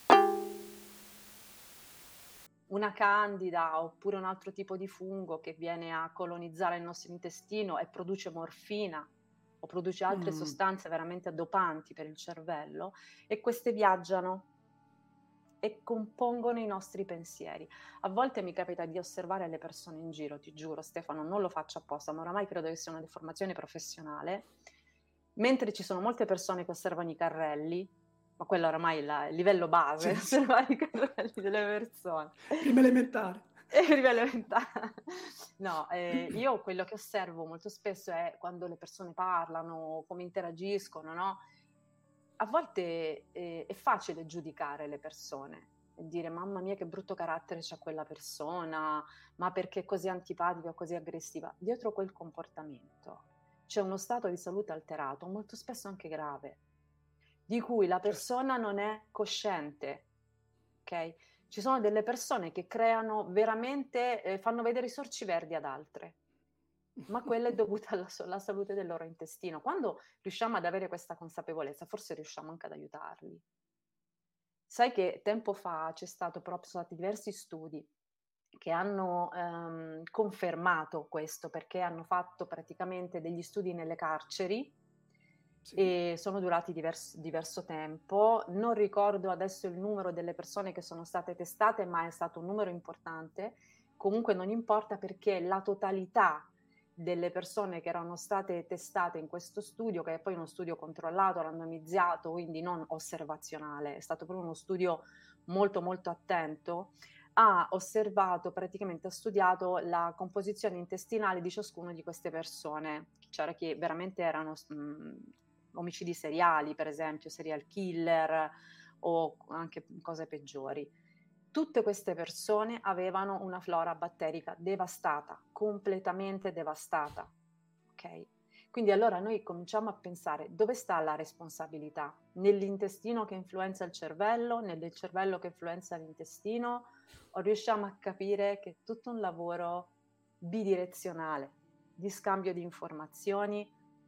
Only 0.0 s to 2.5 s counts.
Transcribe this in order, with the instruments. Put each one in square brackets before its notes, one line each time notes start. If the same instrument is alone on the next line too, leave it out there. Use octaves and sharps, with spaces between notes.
[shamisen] G#3 F4 G4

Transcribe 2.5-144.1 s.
una candida oppure un altro tipo di fungo che viene a colonizzare il nostro intestino e produce morfina o produce altre mm. sostanze veramente dopanti per il cervello e queste viaggiano e compongono i nostri pensieri. A volte mi capita di osservare le persone in giro, ti giuro Stefano, non lo faccio apposta, ma oramai credo che sia una deformazione professionale. Mentre ci sono molte persone che osservano i carrelli, ma quello oramai è il livello base, sì. carrelli delle persone. Prima elementare. Prima elementare. No, eh, io quello che osservo molto spesso è quando le persone parlano, come interagiscono, no? A volte eh, è facile giudicare le persone e dire mamma mia che brutto carattere c'ha quella persona, ma perché è così antipatica così aggressiva. Dietro quel comportamento c'è uno stato di salute alterato, molto spesso anche grave di cui la persona non è cosciente. Ok? Ci sono delle persone che creano veramente, eh, fanno vedere i sorci verdi ad altre, ma quella è dovuta alla, alla, salute del loro intestino. Quando riusciamo ad avere questa consapevolezza, forse riusciamo anche ad aiutarli. Sai che tempo fa c'è stato, però sono stati diversi studi che hanno ehm, confermato questo perché hanno fatto praticamente degli studi nelle carceri sì. e sono durati divers- diverso tempo. Non ricordo adesso il numero delle persone che sono state testate, ma è stato un numero importante. Comunque non importa perché la totalità delle persone che erano state testate in questo studio, che è poi uno studio controllato, randomizzato, quindi non osservazionale, è stato proprio uno studio molto molto attento, ha osservato, praticamente ha studiato la composizione intestinale di ciascuna di queste persone, c'era chi veramente erano mh, omicidi seriali, per esempio, serial killer o anche cose peggiori. Tutte queste persone avevano una flora batterica devastata, completamente devastata. Ok? Quindi allora noi cominciamo a pensare dove sta la responsabilità? Nell'intestino che influenza il cervello, nel cervello che influenza l'intestino, o riusciamo a capire che è tutto un lavoro bidirezionale, di scambio di informazioni,